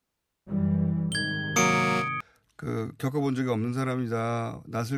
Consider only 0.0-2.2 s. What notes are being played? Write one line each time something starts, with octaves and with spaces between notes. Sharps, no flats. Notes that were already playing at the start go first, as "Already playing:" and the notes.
F#2 E3 G3
G#2 C3 D#3 G#6 G7
F#3 A#3 D#6 C#7 D7